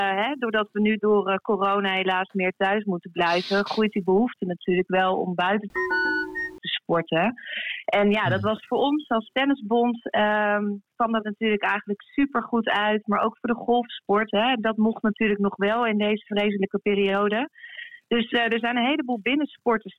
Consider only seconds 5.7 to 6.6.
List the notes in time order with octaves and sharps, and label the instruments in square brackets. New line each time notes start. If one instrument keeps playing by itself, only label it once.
[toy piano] F#4 [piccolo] A#6
[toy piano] E4 [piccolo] F#6
[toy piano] D#4
[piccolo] A#6